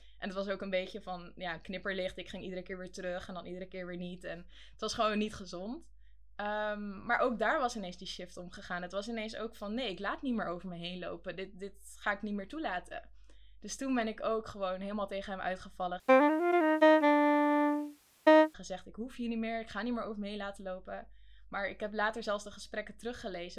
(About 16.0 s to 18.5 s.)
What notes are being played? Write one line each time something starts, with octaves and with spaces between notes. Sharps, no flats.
C4
D4
D#4
F4
F4
D#4
D#4
D4
D#4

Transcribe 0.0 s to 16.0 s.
En het was ook een beetje van, ja, knipperlicht. Ik ging iedere keer weer terug en dan iedere keer weer niet. En het was gewoon niet gezond. Ehm, maar ook daar was ineens die shift omgegaan. Het was ineens ook van, nee, ik laat niet meer over me heen lopen. Dit, dit ga ik niet meer toelaten. Dus toen ben ik ook gewoon helemaal tegen hem uitgevallen.